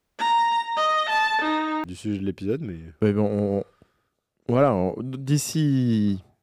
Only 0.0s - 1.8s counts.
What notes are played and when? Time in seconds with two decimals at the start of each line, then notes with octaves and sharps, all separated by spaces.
0.19 A#5
0.77 D#5
1.09 A5
1.42 D#4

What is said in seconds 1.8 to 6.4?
du sujet de l'épisode, mais Mais bon, on- voilà, on- d'ici